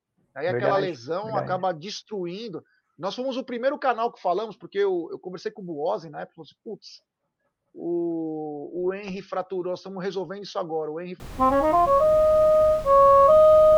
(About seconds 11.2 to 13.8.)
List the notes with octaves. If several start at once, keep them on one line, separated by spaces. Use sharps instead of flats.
C4
C#4
D#4
F4
C#5
D#5
C#5
D#5